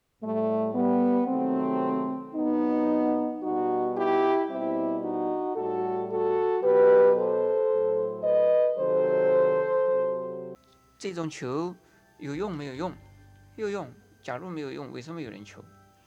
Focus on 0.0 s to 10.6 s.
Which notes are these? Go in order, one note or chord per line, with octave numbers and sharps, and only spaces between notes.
A2 G3 A3
G3 B3
C3 D#3 F#3 A3 C4
C3 F#3 B3 D#4
B2 G3 D#4 F#4
E4 G4
B2 G3 C4 E4
D#4 F#4
A2 G3 F#4 A4
F#4 A4
B2 F#3 G4 B4
A4 C5
A2 F#3
B4 D#5
C3 D#3 F#3 A4 C5
C3 F#3